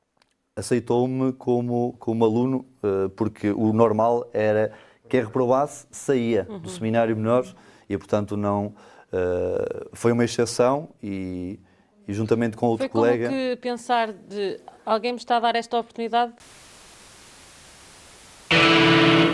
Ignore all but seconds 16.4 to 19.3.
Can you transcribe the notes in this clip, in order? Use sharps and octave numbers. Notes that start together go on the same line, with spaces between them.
D3 E3